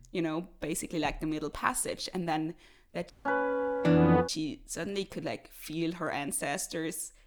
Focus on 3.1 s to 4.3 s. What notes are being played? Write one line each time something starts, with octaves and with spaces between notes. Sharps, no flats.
C#4 B4
F2 E3 B3 D4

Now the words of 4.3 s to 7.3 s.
she suddenly could like feel her ancestors,